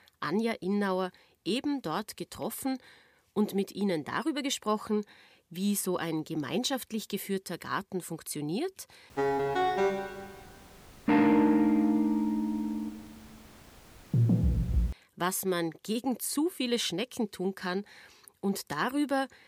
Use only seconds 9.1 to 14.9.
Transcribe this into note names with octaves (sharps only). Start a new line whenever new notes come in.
C#3
C#3
F#4
G3
A3 D4 D#4 A#4 F5 A5
A#2
E3
B1
G1
A#1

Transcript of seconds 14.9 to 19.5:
was man gegen zu viele Schnecken tun kann und darüber,